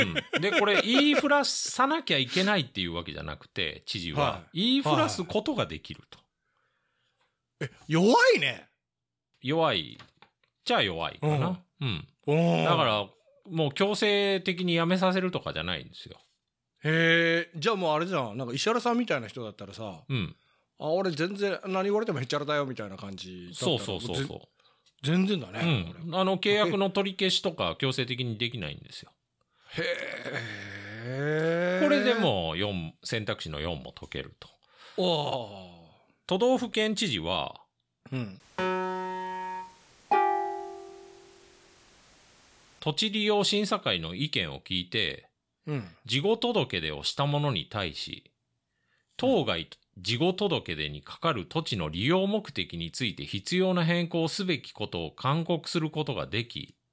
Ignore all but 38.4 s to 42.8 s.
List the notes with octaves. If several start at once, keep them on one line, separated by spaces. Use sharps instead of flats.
F#3
F4 G4 G#5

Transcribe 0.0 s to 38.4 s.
うん。で、これ言いふらさなきゃいけないっていうわけじゃなくて、知事ははい言いふらすことができると。え、弱いね。弱い。じゃあ弱いかな。うん。おだから、もう強制的に辞めさせるとかじゃないんですよ。へえ、じゃあもうあれじゃん。なんか石原さんみたいな人だったらさ、うん。あ、俺全然何言われてもへっちゃらだよみたいな感じだったら。そうそうそうぜそ全然だう。ね。うん。あの、契約の取り消しとか強制的にできないんですよ。へえ。これで。も4、選択肢の4も解けると。おー都道府県知事は、うん。